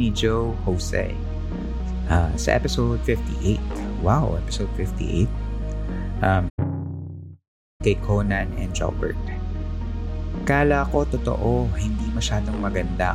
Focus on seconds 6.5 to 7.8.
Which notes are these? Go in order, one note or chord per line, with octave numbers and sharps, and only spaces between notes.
F#2 C3 D#3 C#4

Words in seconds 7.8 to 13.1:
kay Conan and Jobert. Kala ko totoo, hindi masyadong maganda